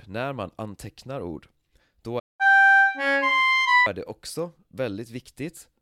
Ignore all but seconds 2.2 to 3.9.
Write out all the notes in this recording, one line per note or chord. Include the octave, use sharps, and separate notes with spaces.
G5
C#4
C6
B5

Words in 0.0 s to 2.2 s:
när man antecknar ord då